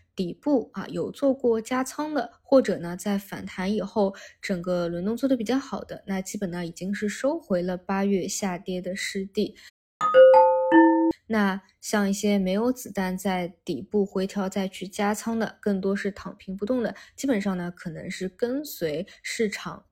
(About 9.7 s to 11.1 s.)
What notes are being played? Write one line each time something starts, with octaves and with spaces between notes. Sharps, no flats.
D#6
C5
A5
E4